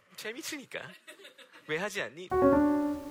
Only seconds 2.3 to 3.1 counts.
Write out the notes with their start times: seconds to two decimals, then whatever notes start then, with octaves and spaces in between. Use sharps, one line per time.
2.31 F#4
2.42 C#4
2.53 D4